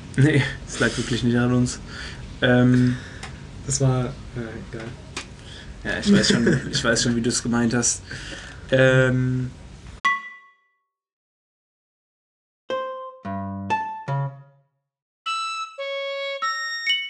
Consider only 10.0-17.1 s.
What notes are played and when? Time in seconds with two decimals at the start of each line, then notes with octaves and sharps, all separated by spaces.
10.05 C#6 B6
12.70 C5
13.25 G2
13.70 A5
14.08 C#3
15.26 E6 F#7
15.78 C#5
16.42 E6 A#6
16.87 C#7 F#7